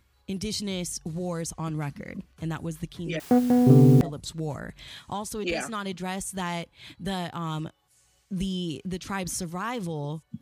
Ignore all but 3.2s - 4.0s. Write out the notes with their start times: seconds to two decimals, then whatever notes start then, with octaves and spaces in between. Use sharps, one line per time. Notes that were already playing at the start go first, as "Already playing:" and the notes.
3.31 B3
3.50 B3
3.67 C3
3.70 D3